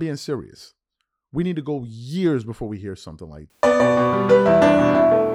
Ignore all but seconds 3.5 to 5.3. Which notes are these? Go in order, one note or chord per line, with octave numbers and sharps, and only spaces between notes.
B3 D5
B2 D5
B2
G3
G3 B4
E2 E4
E2 D4
B2
B2 E4
A3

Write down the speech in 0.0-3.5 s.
being serious. We need to go years before we hear something like